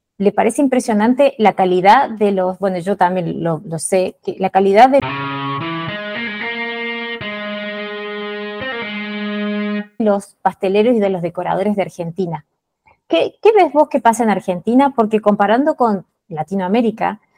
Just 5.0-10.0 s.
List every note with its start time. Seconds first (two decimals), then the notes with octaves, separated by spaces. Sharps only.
5.02 C3
5.08 C#3
5.61 E3
5.88 G#3
6.15 A#3
6.27 G#3
6.41 A#3
7.21 G#3
8.61 C4
8.72 A#3
8.82 G#3